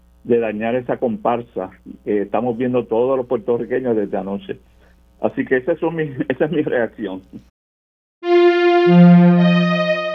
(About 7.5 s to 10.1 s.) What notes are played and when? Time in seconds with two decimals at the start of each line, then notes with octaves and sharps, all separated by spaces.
8.22 F4
8.85 F3
9.36 D#5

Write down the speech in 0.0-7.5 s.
de dañar esa comparsa que estamos viendo todos los puertorriqueños desde anoche. Así que esa es, mi, esa es mi reacción.